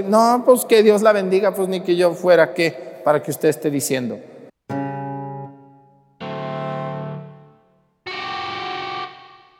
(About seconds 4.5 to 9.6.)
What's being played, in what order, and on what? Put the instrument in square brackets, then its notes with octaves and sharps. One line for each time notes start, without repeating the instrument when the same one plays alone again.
[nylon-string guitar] C#3 G3 C#4
[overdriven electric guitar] D3 F#3 [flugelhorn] A3 [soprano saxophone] C4
[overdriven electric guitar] F#4 G4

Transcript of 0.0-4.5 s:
No, pues que Dios la bendiga, pues ni que yo fuera que para que usted esté diciendo.